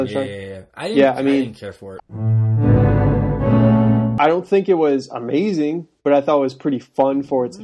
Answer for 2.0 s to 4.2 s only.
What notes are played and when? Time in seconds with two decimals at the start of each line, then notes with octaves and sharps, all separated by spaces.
2.13 A2
2.60 G#1 C#2 D3 B3
3.41 A#2 G#3 A3 B3 C#4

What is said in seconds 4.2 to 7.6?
I don't think it was amazing, but I thought it was pretty fun for its